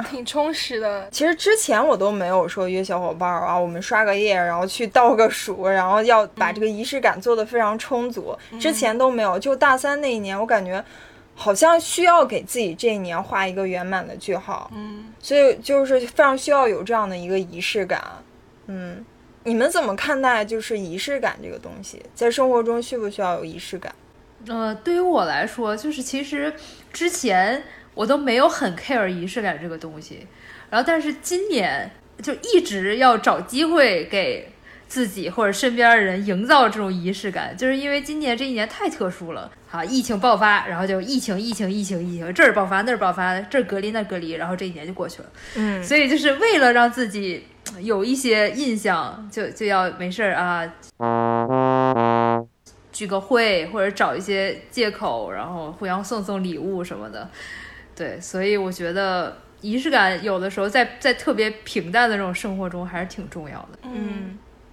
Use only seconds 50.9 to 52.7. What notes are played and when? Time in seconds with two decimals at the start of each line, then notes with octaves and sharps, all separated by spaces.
51.01 A#2
51.48 C3
51.95 A#2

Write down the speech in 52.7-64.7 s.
聚个会或者找一些借口，然后互相送送礼物什么的。对，所以我觉得仪式感有的时候在在特别平淡的这种生活中还是挺重要的。嗯，